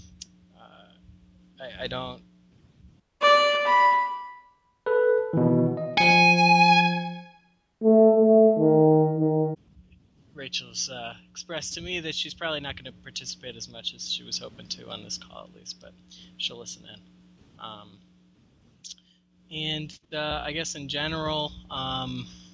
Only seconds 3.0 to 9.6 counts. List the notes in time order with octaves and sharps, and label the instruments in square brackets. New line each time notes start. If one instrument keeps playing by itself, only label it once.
[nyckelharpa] D5
B5
[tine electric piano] A4 B4
B2 D#3 E3
D#5
[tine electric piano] F3 C#7 [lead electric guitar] G#5
[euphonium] A3
A3
D#3
D#3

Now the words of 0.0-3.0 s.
uh, I, I don't.